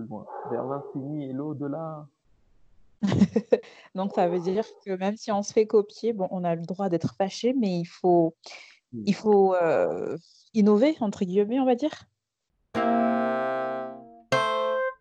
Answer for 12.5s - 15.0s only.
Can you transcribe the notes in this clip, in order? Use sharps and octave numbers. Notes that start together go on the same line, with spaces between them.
C3 A#3 E4 F5
A3 C5